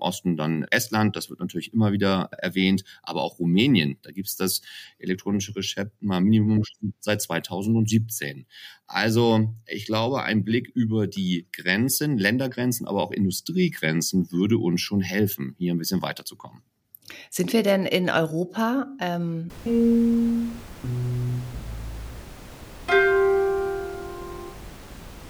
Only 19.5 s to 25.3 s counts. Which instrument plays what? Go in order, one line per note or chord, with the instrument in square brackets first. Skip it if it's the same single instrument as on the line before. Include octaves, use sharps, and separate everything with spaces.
[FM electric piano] A#3
B2
A1
[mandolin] F4 G4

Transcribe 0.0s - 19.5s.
Osten dann Estland, das wird natürlich immer wieder erwähnt, aber auch Rumänien, da gibt es das elektronische Rezept mal Minimum seit 2017. Also ich glaube, ein Blick über die Grenzen, Ländergrenzen, aber auch Industriegrenzen würde uns schon helfen, hier ein bisschen weiterzukommen. Sind wir denn in Europa, ähm,